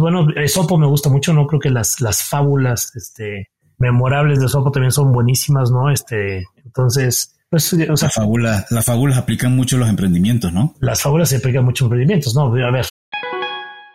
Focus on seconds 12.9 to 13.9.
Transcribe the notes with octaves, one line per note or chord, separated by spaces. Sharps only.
G#5
B4
F#4
G#5